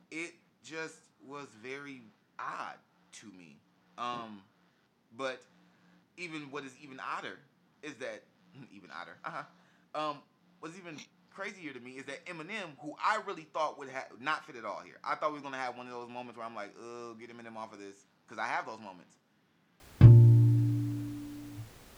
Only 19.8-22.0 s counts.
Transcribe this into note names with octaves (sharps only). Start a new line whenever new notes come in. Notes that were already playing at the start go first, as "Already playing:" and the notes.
A#2 D4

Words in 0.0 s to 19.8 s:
It just was very odd to me. Um, but even what is even odder is that even odder. Uh huh. Um, what's even crazier to me is that Eminem, who I really thought would have not fit at all here. I thought we were gonna have one of those moments where I'm like, oh, get Eminem off of this, because I have those moments.